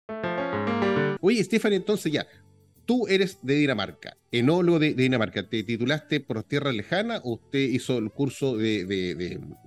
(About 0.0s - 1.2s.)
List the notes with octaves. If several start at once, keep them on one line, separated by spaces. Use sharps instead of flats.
A3
F3
C#4
G#2
A#3
G3
D3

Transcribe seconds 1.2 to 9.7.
Oye, Stephanie, entonces ya, tú eres de Dinamarca, enólogo de, Dinamarca. ¿Te titulaste por tierra lejana o usted hizo el curso de,